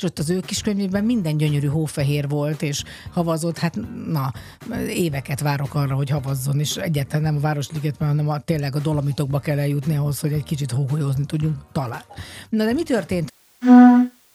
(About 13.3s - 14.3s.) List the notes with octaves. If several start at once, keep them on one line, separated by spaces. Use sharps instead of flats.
B3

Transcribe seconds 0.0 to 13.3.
ott az ő kiskönyvében minden gyönyörű hófehér volt, és havazott, hát na, éveket várok arra, hogy havazzon, és egyáltalán nem a Városligetben, hanem a, tényleg a dolomitokba kell eljutni ahhoz, hogy egy kicsit hógolyozni tudjunk talán. Na de mi történt